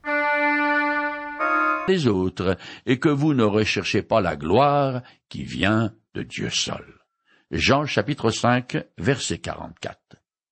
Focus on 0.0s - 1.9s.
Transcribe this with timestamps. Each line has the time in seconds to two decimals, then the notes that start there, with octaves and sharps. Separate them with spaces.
0.06 D4
1.39 D#4 F4 C#5 D#6